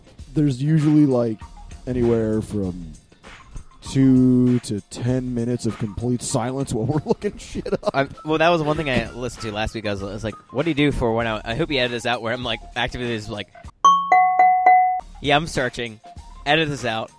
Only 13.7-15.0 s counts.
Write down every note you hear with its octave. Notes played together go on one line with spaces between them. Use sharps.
C#6
F#5
F#5
F#5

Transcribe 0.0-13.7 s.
there's usually like anywhere from two to ten minutes of complete silence while we're looking shit up. I'm, well, that was one thing I listened to last week. I was, I was like, "What do you do for when I?" I hope you edit this out. Where I'm like, actively is like,